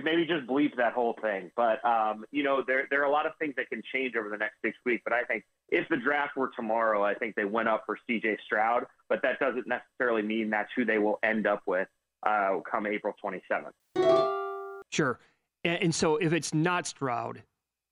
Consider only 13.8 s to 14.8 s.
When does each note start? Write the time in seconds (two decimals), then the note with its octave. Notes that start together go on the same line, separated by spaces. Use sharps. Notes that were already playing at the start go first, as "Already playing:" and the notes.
13.96 F#4
14.02 E5
14.09 G4
14.16 F5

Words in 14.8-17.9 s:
Sure. And, and so if it's not Stroud,